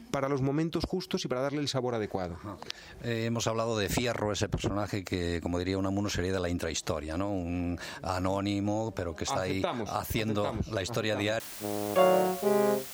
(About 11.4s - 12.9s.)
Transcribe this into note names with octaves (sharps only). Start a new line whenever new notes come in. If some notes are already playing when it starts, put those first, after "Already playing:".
G#2
A2 D#3 F#3 C#5 D5 F5
C3 G#3 G4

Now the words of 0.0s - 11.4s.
para los momentos justos y para darle el sabor adecuado. Eh, hemos hablado de Fierro, ese personaje que, como diría Unamuno, sería de la intrahistoria, ¿no? Un anónimo, pero que está Aceptamos, ahí haciendo aceptamos, la historia aceptamos.